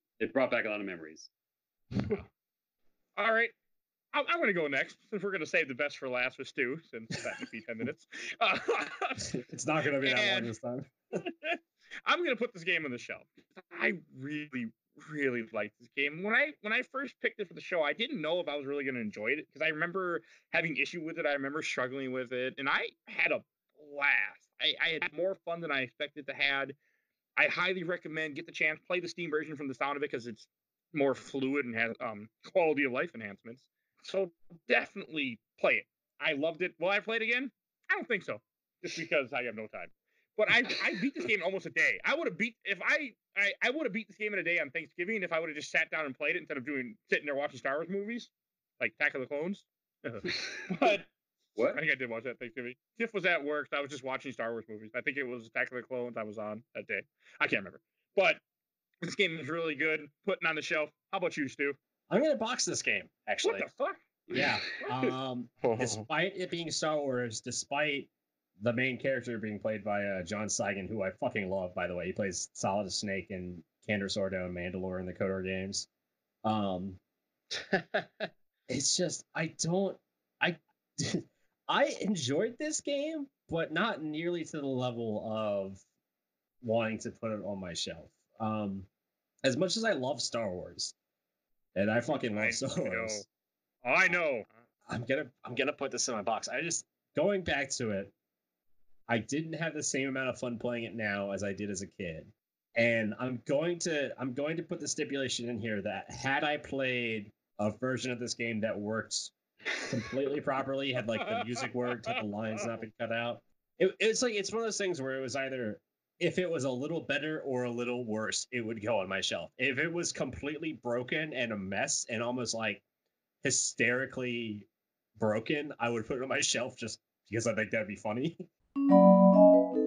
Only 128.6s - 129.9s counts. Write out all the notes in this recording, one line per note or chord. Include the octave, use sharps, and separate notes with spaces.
C#4
F#3 A#3 D5 F#5 B5
C#4 D#5 E5 G#5
B4
C4 D#4 A4